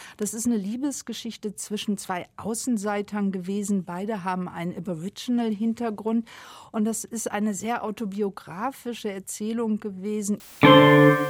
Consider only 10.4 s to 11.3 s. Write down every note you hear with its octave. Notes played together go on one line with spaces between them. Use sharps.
D3 D4 C5 C6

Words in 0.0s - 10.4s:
Das ist eine Liebesgeschichte zwischen zwei Außenseitern gewesen. Beide haben einen Aboriginal-Hintergrund. Und das ist eine sehr autobiografische Erzählung gewesen.